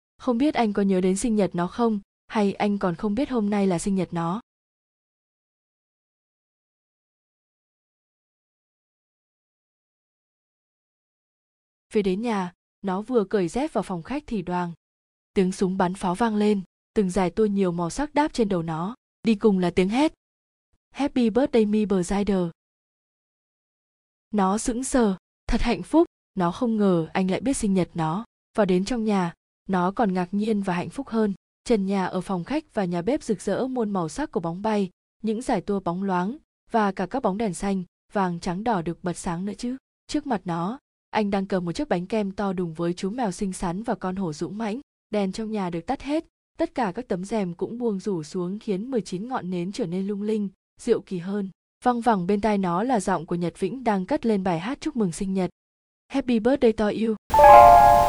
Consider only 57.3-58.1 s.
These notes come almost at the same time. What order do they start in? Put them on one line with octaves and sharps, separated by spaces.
A5 D5 G#5 C6 F5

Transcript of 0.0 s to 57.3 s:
Không biết anh có nhớ đến sinh nhật nó không? Hay anh còn không biết hôm nay là sinh nhật nó? Về đến nhà, nó vừa cởi dép vào phòng khách thì đoàng. Tiếng súng bắn pháo vang lên, từng dài tua nhiều màu sắc đáp trên đầu nó. Đi cùng là tiếng hét. Happy birthday me bờ rider nó sững sờ, thật hạnh phúc. Nó không ngờ anh lại biết sinh nhật nó. Vào đến trong nhà, nó còn ngạc nhiên và hạnh phúc hơn. Trần nhà ở phòng khách và nhà bếp rực rỡ muôn màu sắc của bóng bay, những giải tua bóng loáng và cả các bóng đèn xanh, vàng trắng đỏ được bật sáng nữa chứ. Trước mặt nó anh đang cầm một chiếc bánh kem to đùng với chú mèo xinh xắn và con hổ dũng mãnh. Đèn trong nhà được tắt hết. Tất cả các tấm rèm cũng buông rủ xuống khiến 19 ngọn nến trở nên lung linh diệu kỳ hơn. Văng vẳng bên tai nó là giọng của nhật vĩnh đang cất lên bài hát chúc mừng sinh nhật. Happy birthday to you.